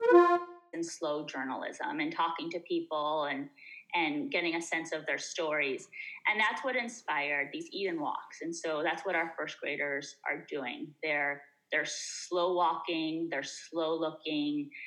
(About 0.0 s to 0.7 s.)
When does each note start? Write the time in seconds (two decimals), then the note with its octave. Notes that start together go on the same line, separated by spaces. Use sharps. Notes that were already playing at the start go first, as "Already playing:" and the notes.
0.02 A#4
0.07 B4
0.12 F4